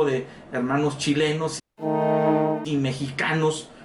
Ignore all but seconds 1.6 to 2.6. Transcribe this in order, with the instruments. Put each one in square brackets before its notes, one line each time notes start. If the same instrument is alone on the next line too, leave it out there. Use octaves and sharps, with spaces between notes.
[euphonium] D#3 [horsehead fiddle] A3 D#4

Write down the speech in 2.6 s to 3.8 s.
y mexicanos